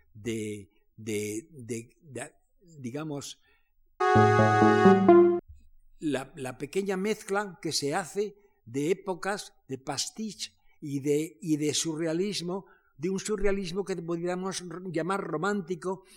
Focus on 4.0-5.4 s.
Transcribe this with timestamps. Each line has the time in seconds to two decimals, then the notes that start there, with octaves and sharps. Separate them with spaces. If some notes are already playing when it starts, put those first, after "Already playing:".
Already playing: F#4 G#4
4.15 A2
4.39 A2
4.62 A2
4.85 G3
5.09 F4